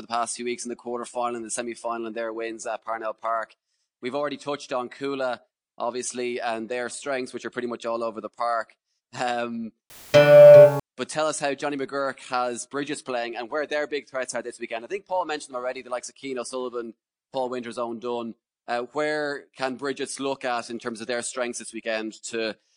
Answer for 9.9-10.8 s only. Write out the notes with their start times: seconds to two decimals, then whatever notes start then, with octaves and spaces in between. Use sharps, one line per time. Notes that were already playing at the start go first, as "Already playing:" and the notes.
10.14 D3 E3 D4
10.54 C#3